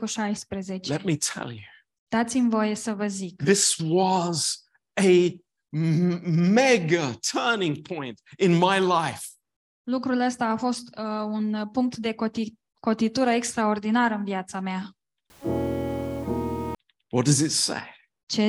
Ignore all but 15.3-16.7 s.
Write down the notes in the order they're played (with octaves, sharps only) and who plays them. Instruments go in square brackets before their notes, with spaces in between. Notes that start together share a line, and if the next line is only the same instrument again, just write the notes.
[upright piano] E2 B2 A#3 E4 [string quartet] C#4
[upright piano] E2 B2 A#3 E4 [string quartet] D#4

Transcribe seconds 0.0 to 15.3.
16. Let me tell you, Dați-mi voie să vă zic. this was a m- mega turning point in my life. Lucrul ăsta a fost uh, un punct de coti- cotitură extraordinar în viața mea.